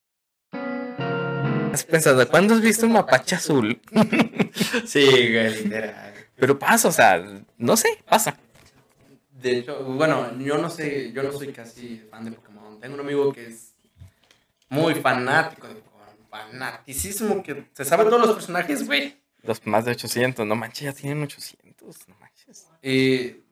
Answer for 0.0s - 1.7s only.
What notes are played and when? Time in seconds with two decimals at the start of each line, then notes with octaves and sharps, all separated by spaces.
0.54 B3 C#4
0.98 C#3 F3 A#4 F5
1.43 D#3 G#3 A#3 B3 E4 F4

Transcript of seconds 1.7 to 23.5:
Has pensado, ¿cuándo has visto un mapache azul? Sí, güey, literal. Pero pasa, o sea, no sé, pasa. De hecho, bueno, yo no sé, yo no soy casi fan de Pokémon. Tengo un amigo que es muy fanático de Pokémon. Fanaticísimo, que se sabe todos los personajes, güey. Los más de 800, no manches, ya tienen 800, no manches. Y.